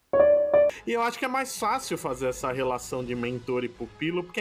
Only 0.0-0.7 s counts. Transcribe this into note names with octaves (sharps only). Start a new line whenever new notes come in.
C#5
D5
D5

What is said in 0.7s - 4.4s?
E eu acho que é mais fácil fazer essa relação de mentor e pupilo, porque